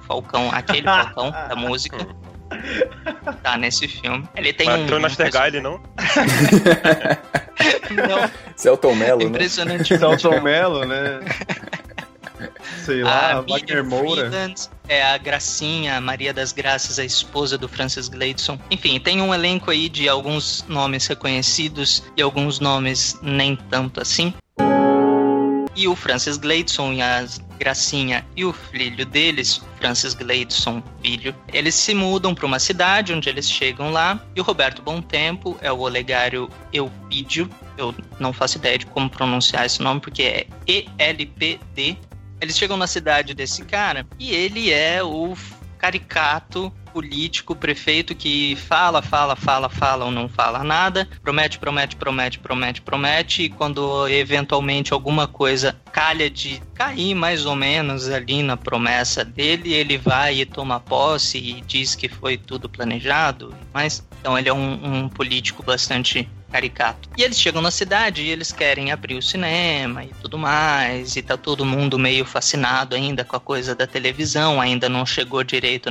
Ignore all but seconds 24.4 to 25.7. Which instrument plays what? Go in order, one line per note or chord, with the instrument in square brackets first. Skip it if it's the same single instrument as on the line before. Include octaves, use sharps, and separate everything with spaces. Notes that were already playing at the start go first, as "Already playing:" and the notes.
[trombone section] B2 A4 [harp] G#3 [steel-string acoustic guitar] C#4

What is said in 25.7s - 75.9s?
E o Francis Gleidson e a Gracinha e o filho deles, Francis Gleidson filho, eles se mudam para uma cidade onde eles chegam lá e o Roberto Tempo é o Olegário Eupídio. Eu não faço ideia de como pronunciar esse nome porque é E-L-P-D eles chegam na cidade desse cara e ele é o caricato político, prefeito que fala, fala, fala, fala ou não fala nada, promete, promete, promete, promete, promete, e quando eventualmente alguma coisa calha de cair mais ou menos ali na promessa dele, ele vai e toma posse e diz que foi tudo planejado, mas então ele é um, um político bastante caricato. E eles chegam na cidade e eles querem abrir o cinema e tudo mais, e tá todo mundo meio fascinado ainda com a coisa da televisão, ainda não chegou direito